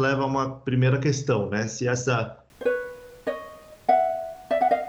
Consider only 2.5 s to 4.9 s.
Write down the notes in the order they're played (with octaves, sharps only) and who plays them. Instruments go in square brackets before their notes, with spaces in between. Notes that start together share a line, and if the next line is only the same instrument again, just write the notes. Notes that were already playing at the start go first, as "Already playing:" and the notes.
[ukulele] C5
B4 C#5
C#5 D#5
E5 F#5
D5 E5
E5 F#5
D#5 F5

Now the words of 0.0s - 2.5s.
leva a uma primeira questão, né? Se essa